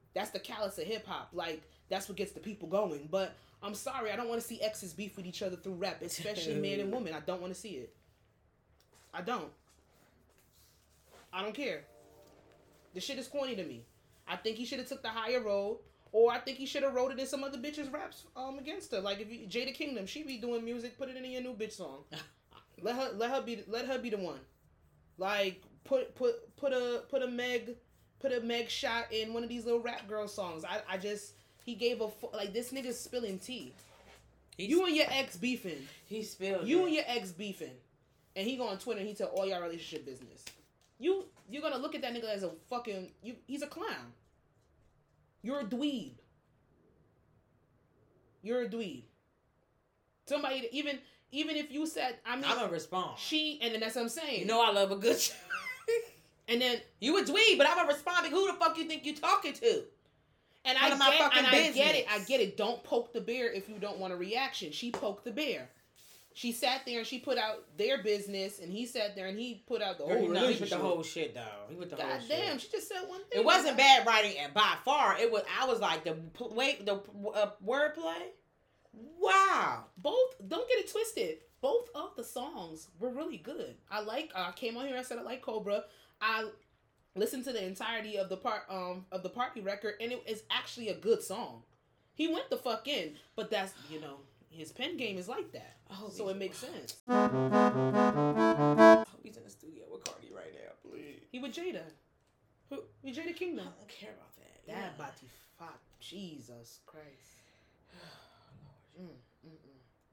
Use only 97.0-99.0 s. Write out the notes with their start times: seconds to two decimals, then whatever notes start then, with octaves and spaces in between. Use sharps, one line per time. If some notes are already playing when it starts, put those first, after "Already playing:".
97.09 G#3 B3
97.30 C3
97.51 G#3 B3
97.73 C3
97.92 G#3 B3
98.14 D3
98.35 A3 E4
98.56 D3
98.77 A3 E4